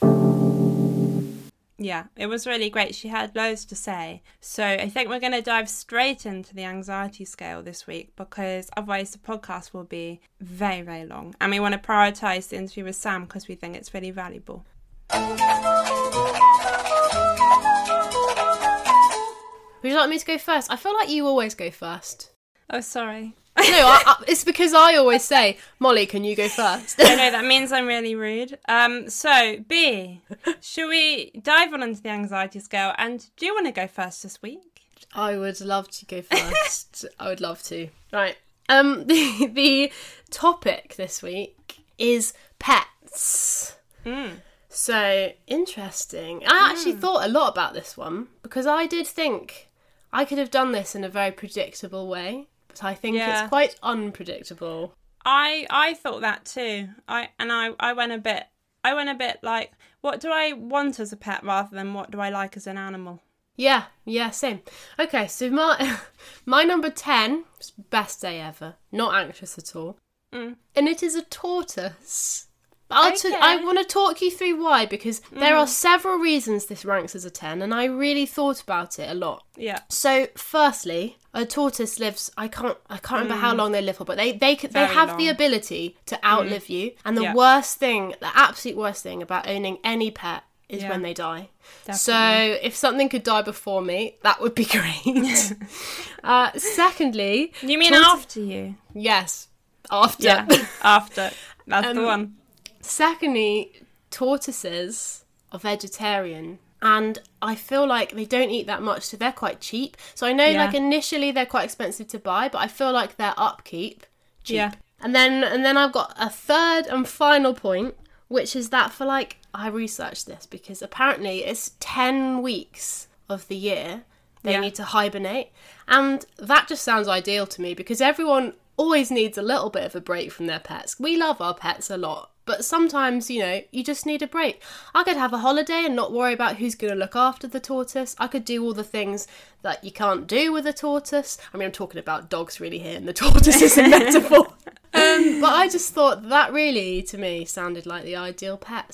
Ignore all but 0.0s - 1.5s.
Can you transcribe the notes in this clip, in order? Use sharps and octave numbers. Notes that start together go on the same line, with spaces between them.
C#3 F3 A3 C#4 D4 G4